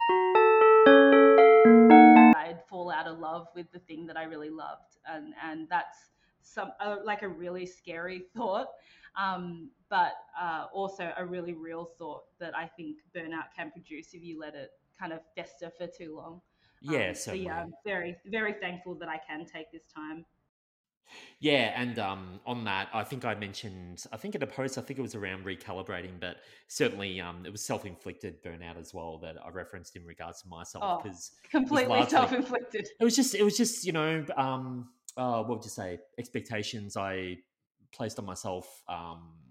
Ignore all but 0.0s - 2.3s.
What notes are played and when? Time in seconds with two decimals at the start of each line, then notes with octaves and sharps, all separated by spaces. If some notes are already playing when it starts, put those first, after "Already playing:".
Already playing: A#5
0.09 F#4
0.35 A4 A5
0.61 A4
0.86 C#4 C#5
1.13 A4
1.38 A4 F5
1.65 A#3
1.90 D#4 F#5
2.16 A#3 A5